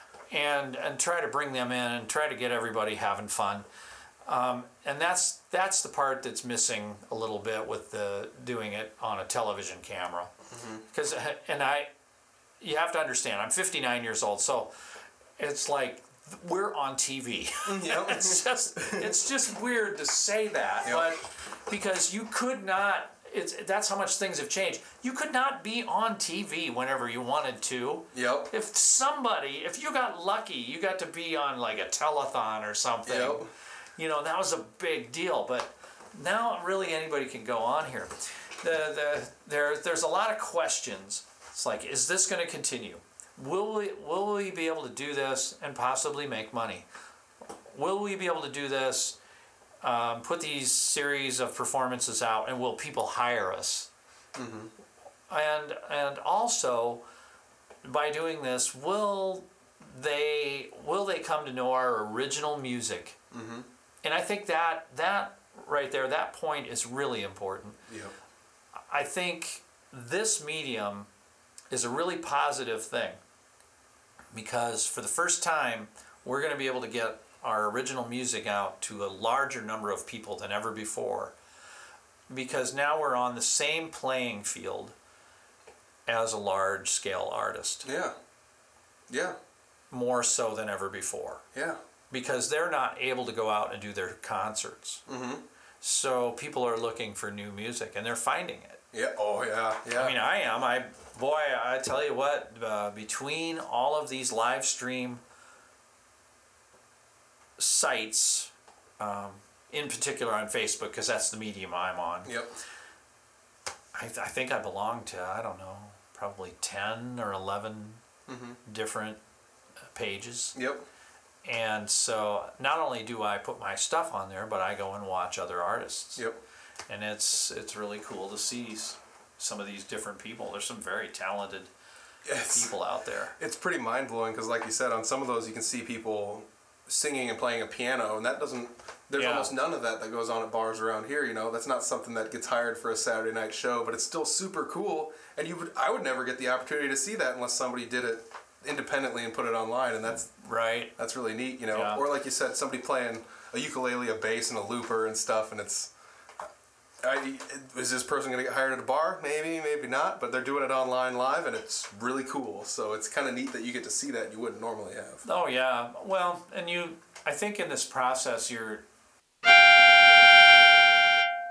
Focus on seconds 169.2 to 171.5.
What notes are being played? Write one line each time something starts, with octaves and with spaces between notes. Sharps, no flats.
F5 G5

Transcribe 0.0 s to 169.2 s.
and and try to bring them in and try to get everybody having fun. Um, and that's that's the part that's missing a little bit with the doing it on a television camera. Mm-hmm. Because uh, and I, you have to understand, I'm 59 years old, so it's like we're on TV. Mm, yep. it's just it's just weird to say that, Yep. but because you could not. It's that's how much things have changed. You could not be on TV whenever you wanted to Yep. if somebody, if you got lucky, you got to be on like a telethon or something, Yep. You know, that was a big deal. But now, really, anybody can go on here. The the there there's a lot of questions. It's like, is this going to continue? Will we will we be able to do this and possibly make money? Will we be able to do this? Um, put these series of performances out, and will people hire us? And and also, by doing this, will they will they come to know our original music? Mm-hmm. And I think that that right there, that point is really important. Yep. I think this medium is a really positive thing because for the first time, we're going to be able to get our original music out to a larger number of people than ever before because now we're on the same playing field as a large scale artist, Yeah. Yeah. more so than ever before Yeah. Because they're not able to go out and do their concerts. Mm-hmm. So people are looking for new music and they're finding it. Yeah. Oh yeah. Yeah. I mean, I am. I boy, I tell you what. Uh, between all of these live stream sites, um, in particular on Facebook, because that's the medium I'm on. Yep. I, I think I belong to I don't know, probably ten or 11 different uh, pages. Yep. And so not only do I put my stuff on there, but I go and watch other artists. Yep. And it's it's really cool to see some of these different people. There's some very talented It's, people out there. it's pretty mind blowing because, like you said, on some of those you can see people singing and playing a piano, and that doesn't. There's Yeah. almost none of that that goes on at bars around here. You know, that's not something that gets hired for a Saturday night show, but it's still super cool. And you would, I would never get the opportunity to see that unless somebody did it independently and put it online, and that's Right. that's really neat. You know, Yeah. or like you said, somebody playing a ukulele, a bass, and a looper and stuff, and it's. I, is this person going to get hired at a bar? Maybe, maybe not. But they're doing it online live, and it's really cool. So it's kind of neat that you get to see that you wouldn't normally have. Oh yeah. Well, and you I think in this process you're